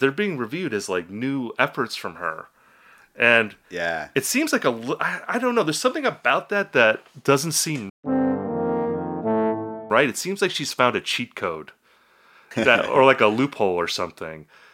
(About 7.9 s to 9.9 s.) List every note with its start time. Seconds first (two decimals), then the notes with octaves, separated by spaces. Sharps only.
8.05 G2 D3 C4
8.45 F2 D#3 A#3
8.84 F2 D#3
9.23 A2 A3